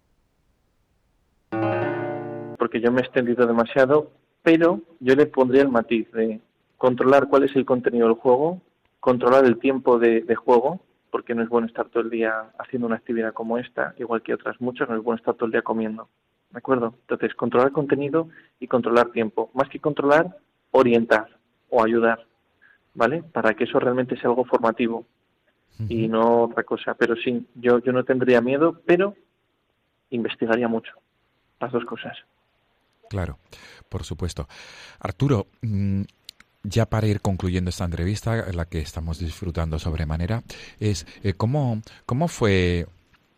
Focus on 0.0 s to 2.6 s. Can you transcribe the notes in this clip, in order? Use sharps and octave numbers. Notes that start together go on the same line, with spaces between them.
A2
G#3
A#2
D3